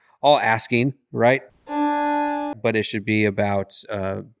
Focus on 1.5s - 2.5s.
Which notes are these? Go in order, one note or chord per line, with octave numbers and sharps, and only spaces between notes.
D4 G#5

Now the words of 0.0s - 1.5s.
all asking, right?